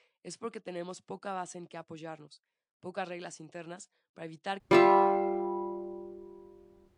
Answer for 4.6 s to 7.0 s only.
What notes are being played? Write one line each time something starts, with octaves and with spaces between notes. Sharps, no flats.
G3 F4 E5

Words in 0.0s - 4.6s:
es porque tenemos poca base en que apoyarnos, pocas reglas internas para evitar